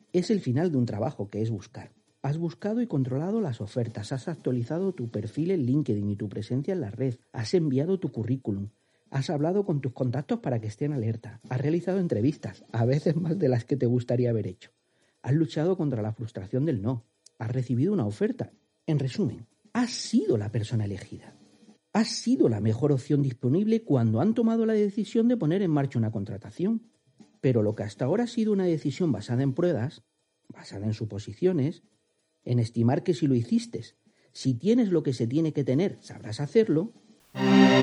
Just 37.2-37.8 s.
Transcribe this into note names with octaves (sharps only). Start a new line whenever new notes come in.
C3 G3 C4 A#5